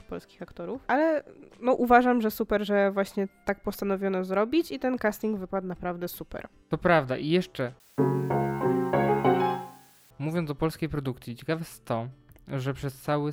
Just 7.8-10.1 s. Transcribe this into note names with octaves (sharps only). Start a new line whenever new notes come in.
C#3 F#3 A3
C#2
C3 F#3 C4
C#2 C#5
G#4
C3 F#3 C4 F#5
G#5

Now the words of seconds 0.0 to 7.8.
polskich aktorów, ale no uważam, że super, że właśnie tak postanowiono zrobić i ten casting wypadł naprawdę super. To prawda i jeszcze